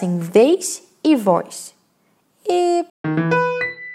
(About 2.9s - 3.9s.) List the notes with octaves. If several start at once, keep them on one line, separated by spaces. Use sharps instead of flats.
D#3
E3
B4
B6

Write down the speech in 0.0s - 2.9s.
têm vez e voz. E